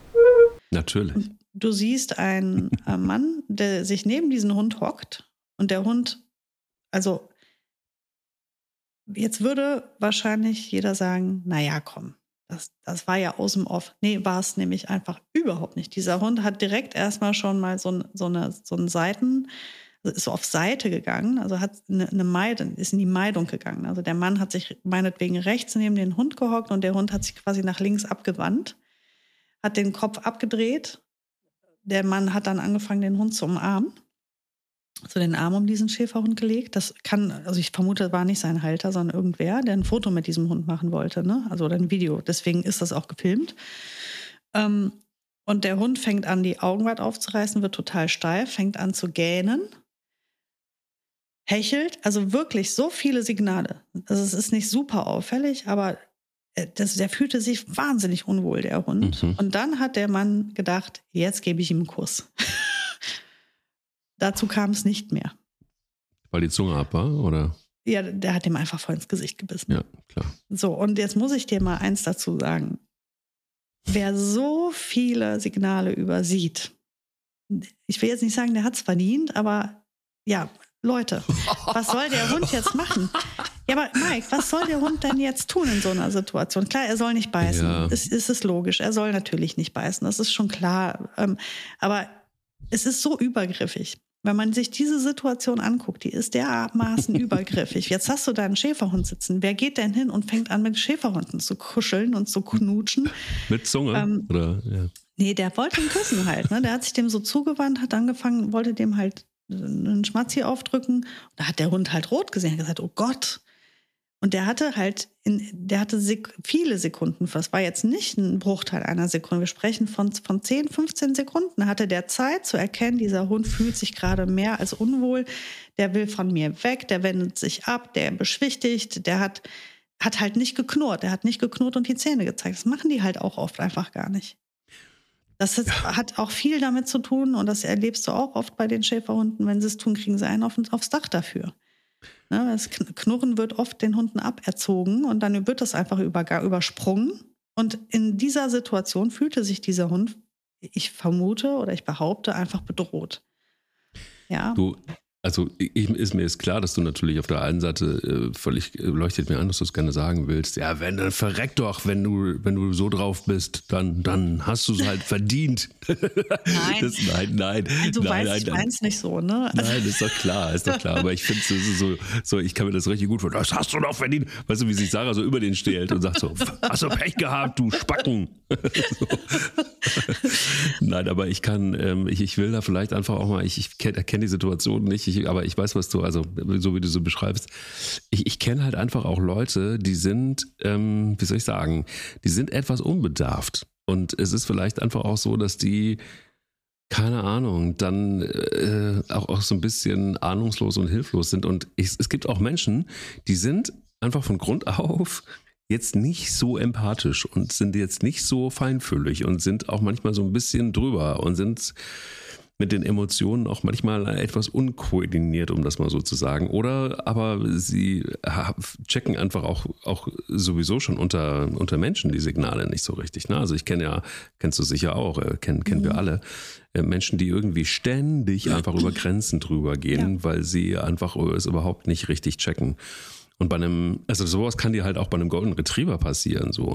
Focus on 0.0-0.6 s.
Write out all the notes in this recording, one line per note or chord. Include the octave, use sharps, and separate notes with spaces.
A#4
B4
A#4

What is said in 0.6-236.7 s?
Natürlich. Und du siehst einen äh, Mann, der sich neben diesen Hund hockt und der Hund, also jetzt würde wahrscheinlich jeder sagen, naja, komm, das, das war ja aus dem Off. Nee, war es nämlich einfach überhaupt nicht. Dieser Hund hat direkt erstmal schon mal so, so, eine, so einen Seiten, so auf Seite gegangen, also hat eine, eine Meidung, ist in die Meidung gegangen. Also der Mann hat sich meinetwegen rechts neben den Hund gehockt und der Hund hat sich quasi nach links abgewandt, hat den Kopf abgedreht. Der Mann hat dann angefangen, den Hund zu umarmen. So den Arm um diesen Schäferhund gelegt. Das kann, also ich vermute, war nicht sein Halter, sondern irgendwer, der ein Foto mit diesem Hund machen wollte, ne? Also oder ein Video. Deswegen ist das auch gefilmt. Ähm, und der Hund fängt an, die Augen weit aufzureißen, wird total steif, fängt an zu gähnen hechelt, also wirklich so viele Signale. Also es ist nicht super auffällig, aber äh, das, der fühlte sich wahnsinnig unwohl, der Hund. Mhm. Und dann hat der Mann gedacht, jetzt gebe ich ihm einen Kuss. Dazu kam es nicht mehr. Weil die Zunge ab war, oder? Ja, der hat ihm einfach voll ins Gesicht gebissen. Ja, klar. So, und jetzt muss ich dir mal eins dazu sagen. Wer so viele Signale übersieht, ich will jetzt nicht sagen, der hat es verdient, aber ja, Leute, was soll der Hund jetzt machen? Ja, aber Mike, was soll der Hund denn jetzt tun in so einer Situation? Klar, er soll nicht beißen. Ja. Es, es ist logisch. Er soll natürlich nicht beißen. Das ist schon klar. Ähm, aber es ist so übergriffig. Wenn man sich diese Situation anguckt, die ist dermaßen übergriffig. Jetzt hast du da einen Schäferhund sitzen. Wer geht denn hin und fängt an, mit Schäferhunden zu kuscheln und zu knutschen? Mit Zunge? Ähm, oder, ja. Nee, der wollte ihn küssen halt. Ne? Der hat sich dem so zugewandt, hat angefangen, wollte dem halt einen Schmatzi aufdrücken. Da hat der Hund halt rot gesehen, hat gesagt, oh Gott. Und der hatte halt, in, der hatte sek viele Sekunden, das war jetzt nicht ein Bruchteil einer Sekunde, wir sprechen von, von 10, 15 Sekunden, hatte der Zeit zu erkennen, dieser Hund fühlt sich gerade mehr als unwohl, der will von mir weg, der wendet sich ab, der beschwichtigt, der hat, hat halt nicht geknurrt, der hat nicht geknurrt und die Zähne gezeigt. Das machen die halt auch oft einfach gar nicht. Das ist, ja. hat auch viel damit zu tun und das erlebst du auch oft bei den Schäferhunden. Wenn sie es tun, kriegen sie einen auf, aufs Dach dafür. Ne, das Knurren wird oft den Hunden aberzogen und dann wird das einfach über, übersprungen. Und in dieser Situation fühlte sich dieser Hund, ich vermute oder ich behaupte, einfach bedroht. Ja. Du, also ich, ist mir ist klar, dass du natürlich auf der einen Seite äh, völlig äh, leuchtet mir an, dass du es gerne sagen willst. Ja, wenn dann verreck doch, wenn du wenn du so drauf bist, dann dann hast du es halt verdient. Nein, das, nein, nein. Du nein, weißt, nein, ich mein's nicht so, ne? Also nein, ist doch klar, ist doch klar. Aber ich finde es so, so, ich kann mir das richtig gut vorstellen. Das hast du doch verdient. Weißt du, wie sich Sarah so über den stellt und sagt so, hast du Pech gehabt, du Spacken. so. Nein, aber ich kann, ähm, ich, ich will da vielleicht einfach auch mal, ich, ich kenne die Situation nicht. Ich ich, aber ich weiß, was du, also so wie du so beschreibst, ich, ich kenne halt einfach auch Leute, die sind, ähm, wie soll ich sagen, die sind etwas unbedarft. Und es ist vielleicht einfach auch so, dass die, keine Ahnung, dann äh, auch, auch so ein bisschen ahnungslos und hilflos sind. Und ich, es gibt auch Menschen, die sind einfach von Grund auf jetzt nicht so empathisch und sind jetzt nicht so feinfühlig und sind auch manchmal so ein bisschen drüber und sind mit den Emotionen auch manchmal etwas unkoordiniert, um das mal so zu sagen. Oder aber sie checken einfach auch, auch sowieso schon unter, unter Menschen die Signale nicht so richtig. Ne? Also ich kenne ja, kennst du sicher auch, äh, kennen, kennen mhm. wir alle, äh, Menschen, die irgendwie ständig einfach über Grenzen drüber gehen, ja. weil sie einfach es überhaupt nicht richtig checken. Und bei einem, also sowas kann dir halt auch bei einem Golden Retriever passieren, so,